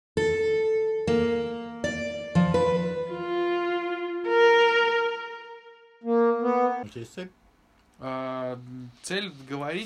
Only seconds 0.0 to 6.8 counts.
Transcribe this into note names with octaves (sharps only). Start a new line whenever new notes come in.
A4
A#3
D5
F3
B4
F4
A#4
A#3
B3